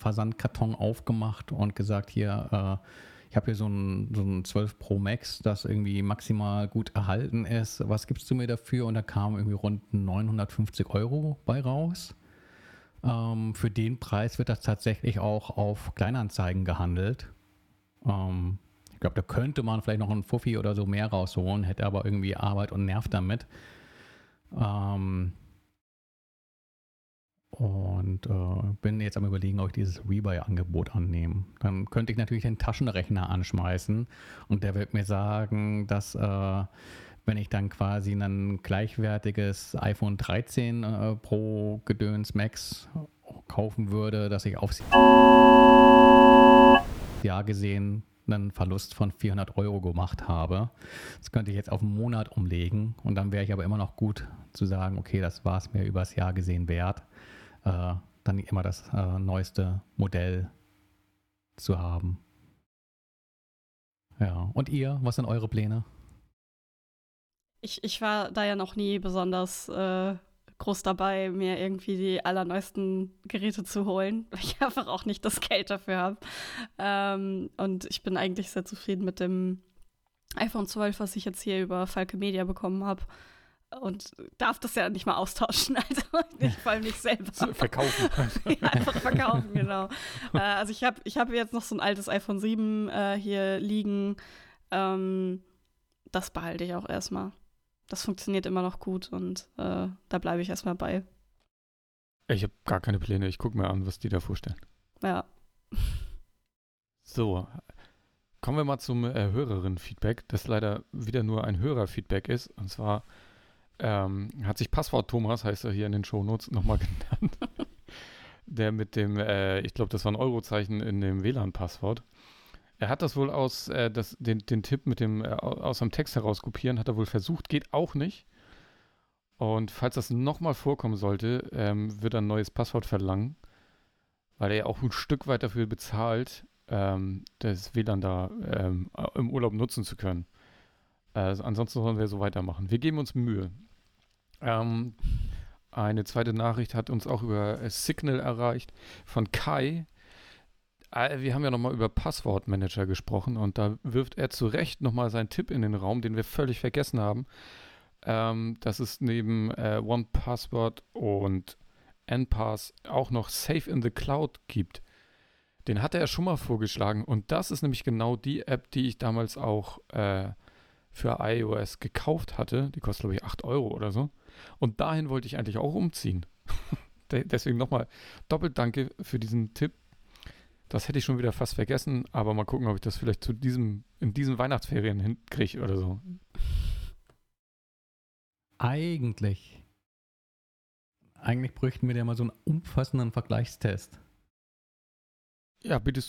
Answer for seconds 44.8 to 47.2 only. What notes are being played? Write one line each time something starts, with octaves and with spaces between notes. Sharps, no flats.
A#3 C4 F#4 C#5 A5 B5